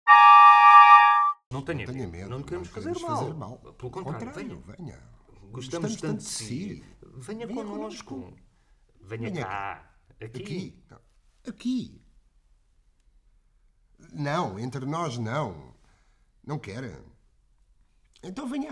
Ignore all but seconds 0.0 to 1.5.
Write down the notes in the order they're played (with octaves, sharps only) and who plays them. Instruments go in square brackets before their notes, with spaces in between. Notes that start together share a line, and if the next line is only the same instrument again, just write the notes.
[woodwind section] G#5 A#5 D6